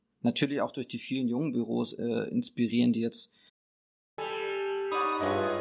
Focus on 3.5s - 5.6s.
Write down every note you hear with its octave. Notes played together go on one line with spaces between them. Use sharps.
G3 A4 G#5
D#4 C#5 D5 F#5 B5 D#6
G2 E4 F4 G#4 C#5 D#5 F#5